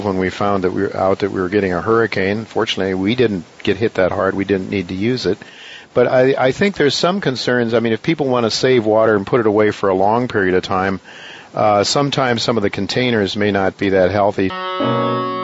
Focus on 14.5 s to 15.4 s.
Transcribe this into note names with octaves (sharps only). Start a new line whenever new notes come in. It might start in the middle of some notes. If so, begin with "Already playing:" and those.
Already playing: F#3
B2 A#3 C#4